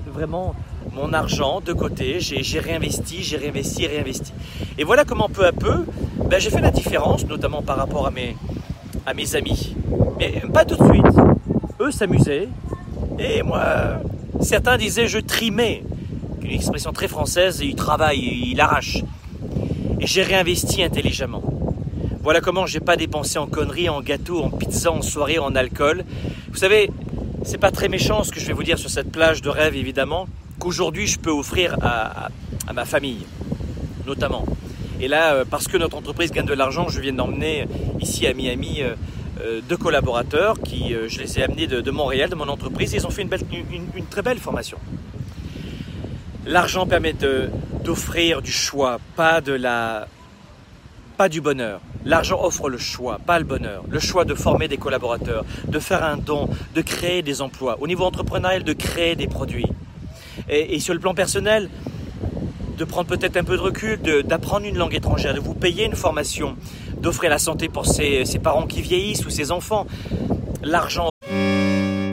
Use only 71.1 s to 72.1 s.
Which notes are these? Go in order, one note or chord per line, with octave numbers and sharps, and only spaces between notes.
G2 G3 C#5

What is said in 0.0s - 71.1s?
vraiment mon argent de côté. J'ai réinvesti, j'ai réinvesti, réinvesti. Et voilà comment peu à peu, ben, j'ai fait la différence, notamment par rapport à mes, à mes amis. Mais pas tout de suite. Eux s'amusaient. Et moi, certains disaient je trimais. Une expression très française, il travaille, il arrache j'ai réinvesti intelligemment. Voilà comment j'ai pas dépensé en conneries, en gâteaux, en pizza, en soirée, en alcool. Vous savez, c'est pas très méchant ce que je vais vous dire sur cette plage de rêve évidemment, qu'aujourd'hui je peux offrir à, ma famille, notamment. Et là, euh, parce que notre entreprise gagne de l'argent, je viens d'emmener ici à Miami euh, euh, deux collaborateurs qui, je les ai amenés de, Montréal, de mon entreprise, et ils ont fait une, très belle formation. L'argent permet d'offrir du choix, pas de la, pas du bonheur. L'argent offre le choix, pas le bonheur. Le choix de former des collaborateurs, de faire un don, de créer des emplois. Au niveau entrepreneurial, de créer des produits. Et, sur le plan personnel, de prendre peut-être un peu de recul, d'apprendre une langue étrangère, de vous payer une formation, d'offrir la santé pour ses, ses parents qui vieillissent ou ses enfants. L'argent